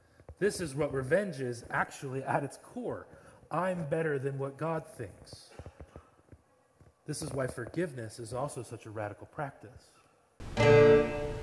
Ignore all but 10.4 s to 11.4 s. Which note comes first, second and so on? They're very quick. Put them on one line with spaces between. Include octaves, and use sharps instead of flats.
A#2 D4 D3